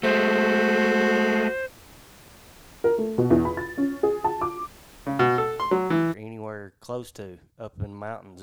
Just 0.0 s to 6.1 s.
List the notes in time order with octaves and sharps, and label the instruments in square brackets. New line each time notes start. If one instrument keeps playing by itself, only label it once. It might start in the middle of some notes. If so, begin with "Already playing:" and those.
[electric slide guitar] G#3 A3 [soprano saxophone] F#4 [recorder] C5
[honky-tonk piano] A#4
A3
B2
E2
B5
A6
C#4
G#4
A5
D6
[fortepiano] C#3
B2
A4
C6
F#3
E3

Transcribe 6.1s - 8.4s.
anywhere close to up in the mountains.